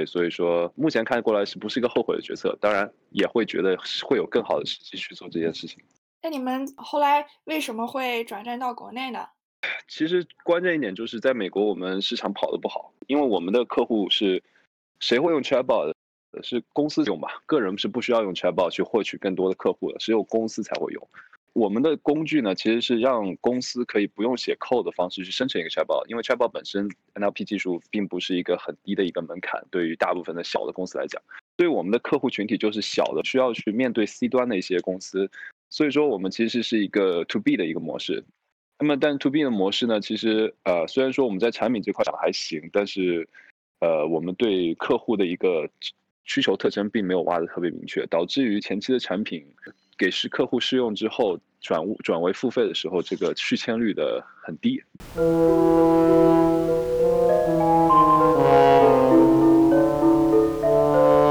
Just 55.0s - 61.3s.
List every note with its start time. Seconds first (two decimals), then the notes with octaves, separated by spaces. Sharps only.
55.17 E3 B4
55.48 F#4
55.77 B4
56.08 F#4
56.38 F#4
56.68 B4
56.99 F3 B4
57.29 D#5
57.45 E3
57.60 G#5
57.90 D#3 C6
58.20 B4
58.35 C#3
58.51 B4
58.81 C3 A4
59.11 E4
59.26 C#3
59.41 E4
59.72 D3 C#5
60.02 E4
60.32 A4
60.63 D3 E5
60.94 C5